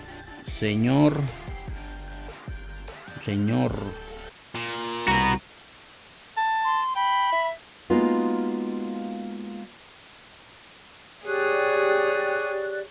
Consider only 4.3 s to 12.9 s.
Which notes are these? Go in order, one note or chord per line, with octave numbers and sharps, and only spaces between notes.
A#2
C2 F#4 B4 A#5
A5
C6
G5 B5
E5
G#3 A#3 B3 D#4 F4 F#4
G4 G#4 C#5 D5 F#6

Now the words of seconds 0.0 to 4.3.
Señor. Señor.